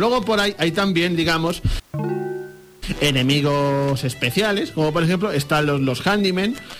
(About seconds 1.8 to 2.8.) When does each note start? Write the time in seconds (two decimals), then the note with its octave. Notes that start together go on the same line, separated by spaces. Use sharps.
1.94 D3
1.99 G#3
2.04 F4
2.09 F#4